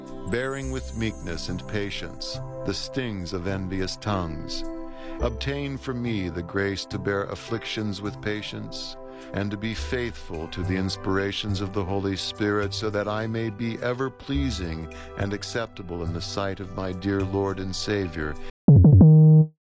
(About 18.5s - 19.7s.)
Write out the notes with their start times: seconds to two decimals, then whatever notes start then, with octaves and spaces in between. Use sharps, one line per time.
18.68 C#3
18.76 F2
18.84 D3
18.93 F#2
19.01 D#3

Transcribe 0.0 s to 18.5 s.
bearing with meekness and patience the stings of envious tongues. Obtain for me the grace to bear afflictions with patience, and to be faithful to the inspirations of the Holy Spirit, so that I may be ever pleasing and acceptable in the sight of my dear Lord and Savior,